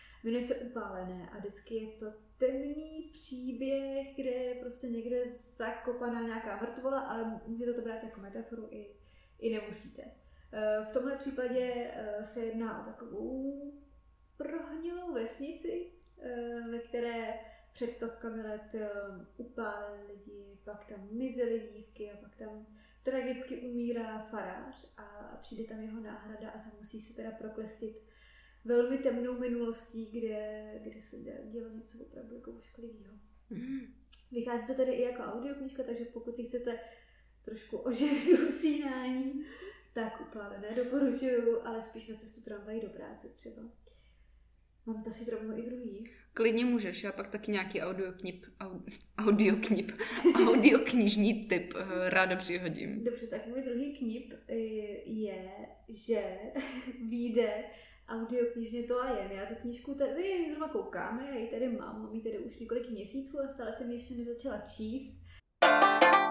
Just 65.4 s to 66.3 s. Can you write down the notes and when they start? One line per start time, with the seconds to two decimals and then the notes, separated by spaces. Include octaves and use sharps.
65.62 D3 F3 A3 F5
65.82 G4
66.01 D3 F3 A3 F4
66.13 G4